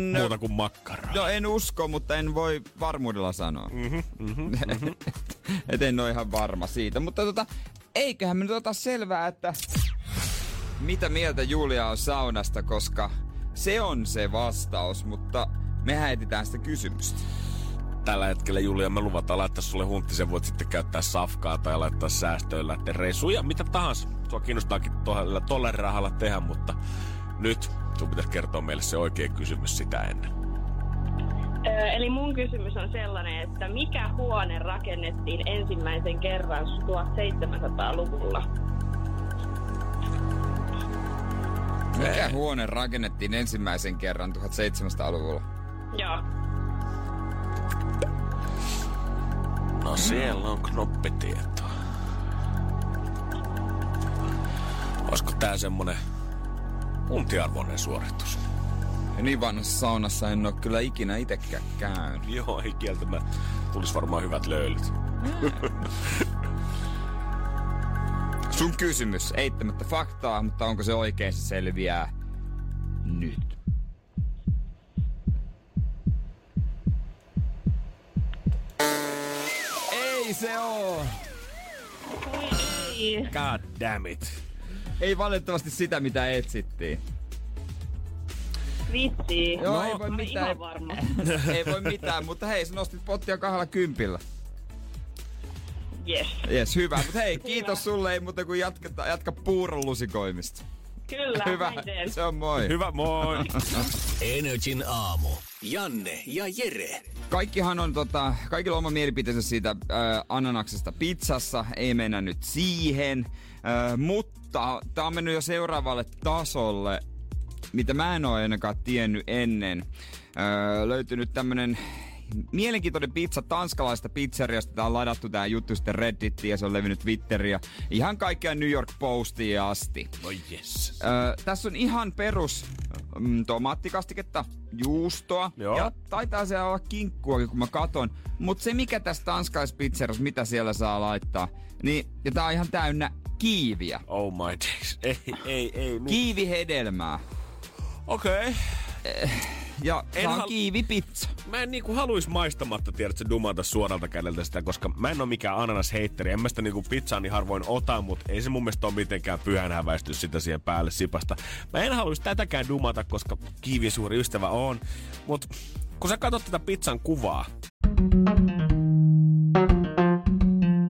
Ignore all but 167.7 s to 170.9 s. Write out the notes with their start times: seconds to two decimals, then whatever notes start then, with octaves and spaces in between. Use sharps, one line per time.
167.84 G#3
167.97 F#3
168.12 F#3
168.26 G#3
168.37 F#3
168.48 F3
168.59 D#3
168.70 D#3
169.55 F#3
169.69 F3
169.84 D#3
169.97 F3
170.26 F#3
170.41 F#3
170.62 F3